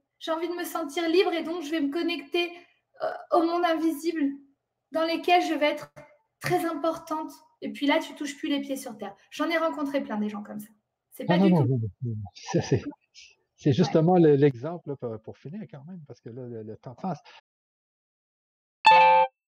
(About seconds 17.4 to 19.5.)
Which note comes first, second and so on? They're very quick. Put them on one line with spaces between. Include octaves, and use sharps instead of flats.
A5 C5 F#5 G5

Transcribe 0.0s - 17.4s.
J'ai envie de me sentir libre et donc je vais me connecter euh, au monde invisible dans lequel je vais être très importante. Et puis là, tu touches plus les pieds sur terre. J'en ai rencontré plein des gens comme ça. C'est pas ah du tout. C'est justement l'exemple pour finir quand même, parce que là, le, temps passe.